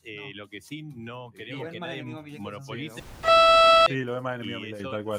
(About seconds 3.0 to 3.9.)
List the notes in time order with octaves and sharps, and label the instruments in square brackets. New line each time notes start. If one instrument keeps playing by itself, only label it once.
[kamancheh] E5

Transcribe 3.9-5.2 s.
Sí, lo demás enemigo y Milei, tal cual.